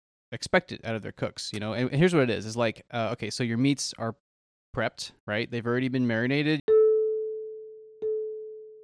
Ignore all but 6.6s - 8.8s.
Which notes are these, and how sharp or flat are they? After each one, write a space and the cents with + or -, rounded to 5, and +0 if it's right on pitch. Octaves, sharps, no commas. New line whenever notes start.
A4 -15
A4 -25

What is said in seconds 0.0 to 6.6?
expect it out of their cooks. You know, and, and here's what it is: is like uh, okay, so your meats are prepped, right? They've already been marinated.